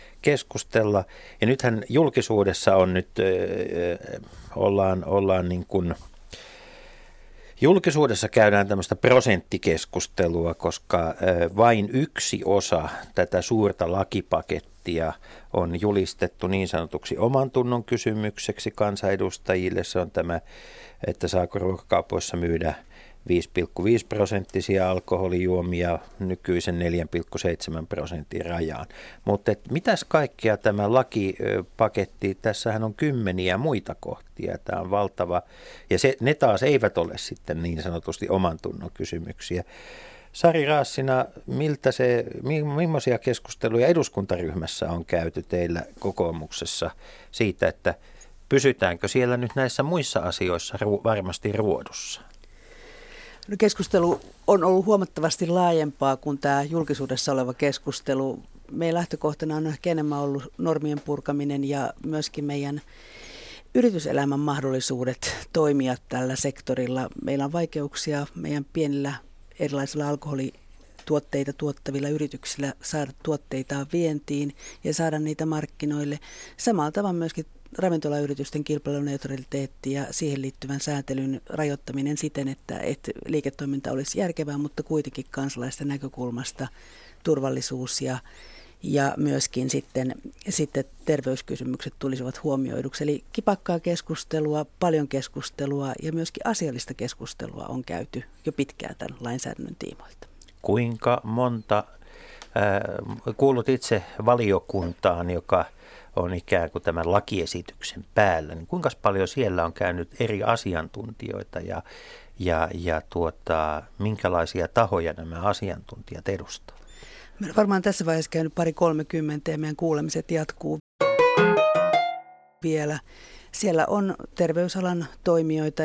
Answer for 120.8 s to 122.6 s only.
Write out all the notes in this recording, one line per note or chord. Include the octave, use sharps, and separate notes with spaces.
A#2 C#5
B4
F3 G#3 G#4
D#5
F2 D#5
F5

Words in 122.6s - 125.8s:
vielä. Siellä on terveysalan toimijoita,